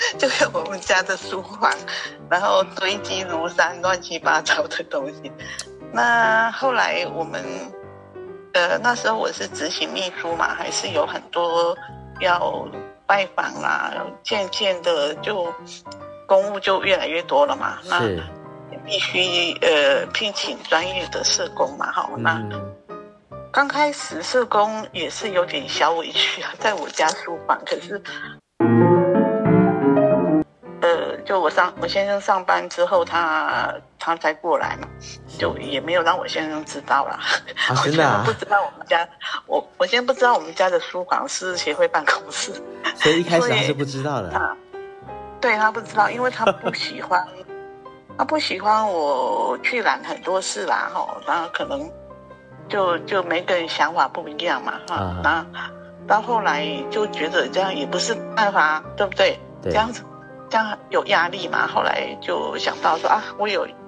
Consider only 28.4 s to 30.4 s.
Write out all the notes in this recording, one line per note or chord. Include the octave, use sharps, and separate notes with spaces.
A#2
F3
C#5
A3
B1
G5
C#3
D#5
F2
D#3